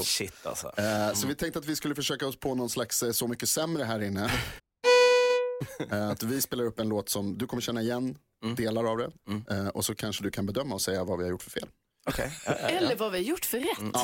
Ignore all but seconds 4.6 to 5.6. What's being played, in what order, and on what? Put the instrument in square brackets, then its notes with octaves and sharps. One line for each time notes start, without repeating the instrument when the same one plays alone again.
[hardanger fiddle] B4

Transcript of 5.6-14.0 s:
Eh, Att vi spelar upp en låt som du kommer känna igen Mm. delar av det. Eh, Och så kanske du kan bedöma och säga vad vi har gjort för fel. Okej. Eller vad vi har gjort för rätt.